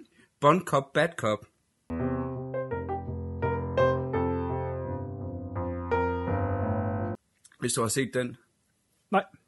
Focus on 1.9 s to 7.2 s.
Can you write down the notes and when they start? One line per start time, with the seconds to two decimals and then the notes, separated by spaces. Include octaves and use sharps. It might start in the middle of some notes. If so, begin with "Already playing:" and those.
Already playing: E2
1.99 C3
2.36 C3
2.54 C5
2.71 F1 A#4
2.89 G4
3.07 F1
3.42 F1 A#4
3.77 C3 C5
4.13 F2 A4
4.49 C3
4.85 G1
5.21 F2
5.56 F2
5.91 F2 A#4
6.27 G1
6.62 A2
6.99 F3